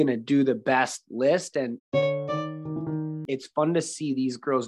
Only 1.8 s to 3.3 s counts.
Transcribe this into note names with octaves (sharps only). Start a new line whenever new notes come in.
D3 C#5
D#3 D5
D#3
E3
D#3